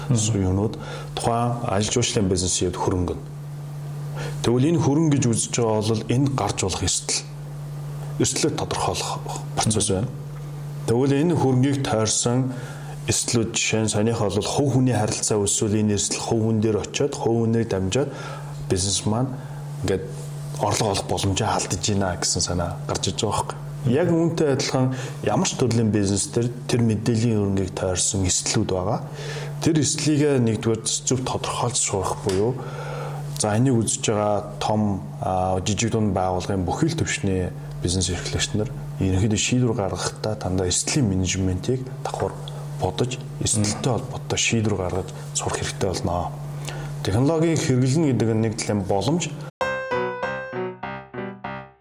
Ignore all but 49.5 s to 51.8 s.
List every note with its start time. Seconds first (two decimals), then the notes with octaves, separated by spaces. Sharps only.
49.61 C2 C5
49.91 B2 F#3 B4
50.23 C2 C5
50.53 B2 F#3
50.83 C2
51.14 B2 G3
51.44 C2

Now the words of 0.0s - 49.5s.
юунууд тухайн ажил жуулчлалын бизнесийн хөрөнгө. Тэгвэл энэ хөрөнгө гэж үзэж байгаа бол энэ гарч болох эрсдэл. Эрсдлээ тодорхойлох процесс байна. Тэгвэл энэ хөрөнгийг тойрсон эрсдлүүд жишээ нь санийхаа бол хувь хүний харилцаа өсвөл энэ эрсдэл хувь хүн дээр очиод хувь хүнээр дамжаад бизнес маань ингээд орлого олох боломжоо алдаж байна гэсэн санаа гарч иж байгаа байхгүй. Яг үүнтэй адилхан ямар ч төрлийн бизнес төр тэр мэдээллийн өрнгийг тойрсон эрсдлүүд байгаа. Тэр эрсдлийг нэгдүгээр зөв тодорхойлж сурах буюу за энийг үзэж байгаа том жижиг дунд байгууллагын бүхэл төвшний бизнес эрхлэгч нар ерөнхийдөө шийдвэр гаргахдаа дандаа эрсдлийн менежментийг давхар бодож эрсдэлтэй холбоотой шийдвэр гаргаж сурах хэрэгтэй болно. Технологийн хэрэглэнэ гэдэг нь нэг талын боломж,